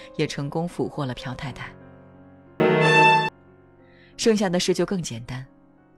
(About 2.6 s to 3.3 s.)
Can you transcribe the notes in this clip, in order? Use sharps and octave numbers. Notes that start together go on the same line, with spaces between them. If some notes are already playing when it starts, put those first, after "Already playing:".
Already playing: D#3 F#3 A3
A5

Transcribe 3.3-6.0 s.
剩下的事就更简单，